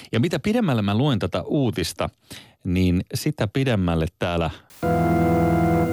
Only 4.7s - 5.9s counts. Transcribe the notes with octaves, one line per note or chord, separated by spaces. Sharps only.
E2 G#2 E3 F3 B3 F5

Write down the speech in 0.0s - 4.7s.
Ja mitä pidemmälle mä luen tätä uutista, niin sitä pidemmälle täällä